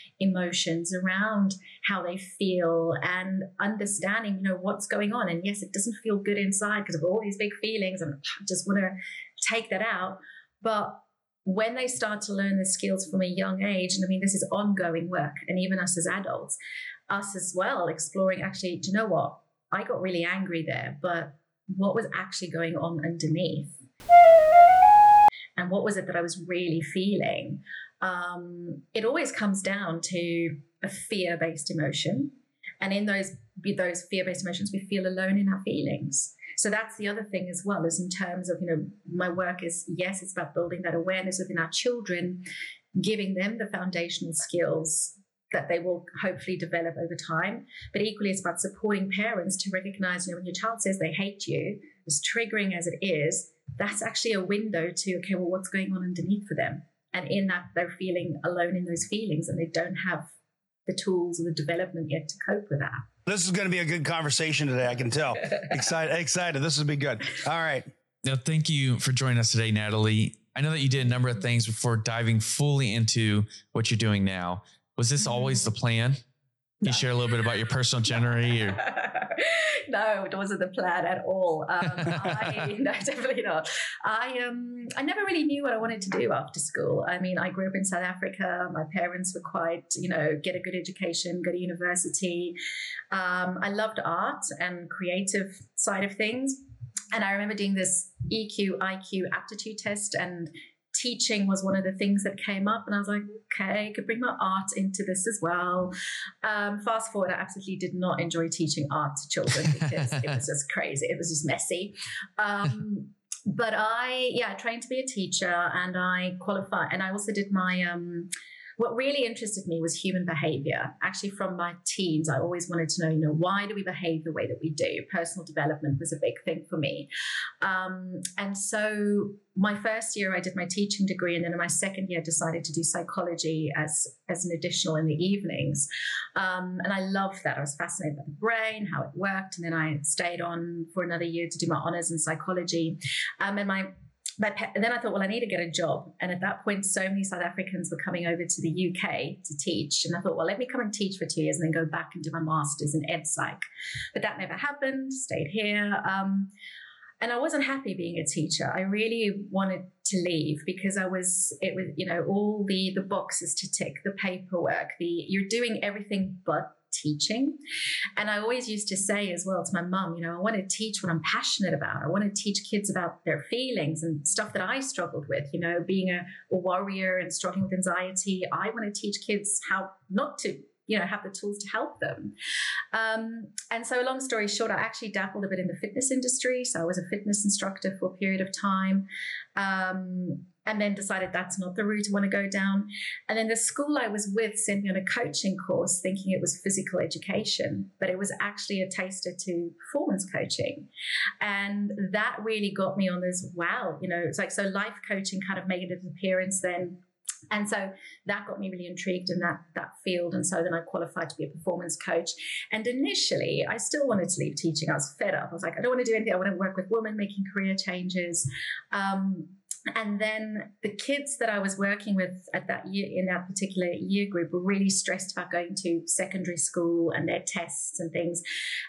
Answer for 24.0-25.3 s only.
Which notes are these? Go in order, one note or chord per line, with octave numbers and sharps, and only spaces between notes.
F5
E5
D#5
F5
F#5
G#5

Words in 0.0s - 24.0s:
emotions, around how they feel, and understanding, you know, what's going on. And yes, it doesn't feel good inside because of all these big feelings, and I just want to take that out. But when they start to learn the skills from a young age, and I mean, this is ongoing work, and even us as adults, us as well, exploring actually, do you know what? I got really angry there, but what was actually going on underneath?